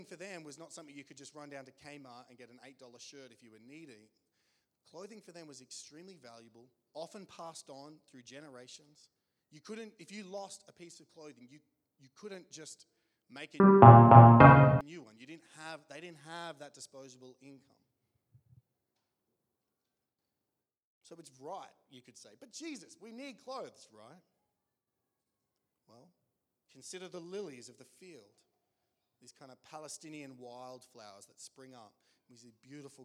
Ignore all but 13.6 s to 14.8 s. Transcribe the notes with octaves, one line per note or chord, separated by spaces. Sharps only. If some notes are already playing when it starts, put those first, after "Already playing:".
Already playing: G3
A#2
A#2
C#3 C5 D#5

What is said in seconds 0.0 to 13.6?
for them was not something you could just run down to Kmart and get an $8 shirt if you were needy. Clothing for them was extremely valuable, often passed on through generations. You couldn't, if you lost a piece of clothing, you, you couldn't just make a